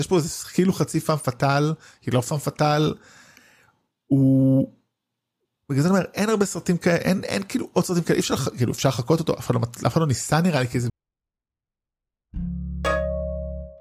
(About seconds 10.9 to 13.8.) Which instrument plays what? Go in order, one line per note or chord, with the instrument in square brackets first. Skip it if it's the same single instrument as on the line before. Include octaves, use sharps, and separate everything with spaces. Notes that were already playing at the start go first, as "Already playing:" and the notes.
[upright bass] C#2 F3
[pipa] C#5 D#5